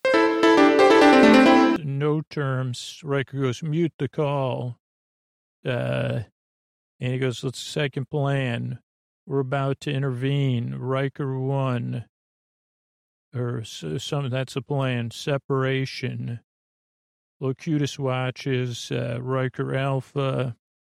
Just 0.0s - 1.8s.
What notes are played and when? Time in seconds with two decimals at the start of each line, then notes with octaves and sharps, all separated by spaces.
0.05 C5
0.14 E4 A4
0.43 E4 A4
0.57 D4 G4
0.79 G4 C5
0.90 E4 A4
1.01 D4 G4
1.13 C4
1.23 A3 D4
1.34 C4
1.46 C4 E4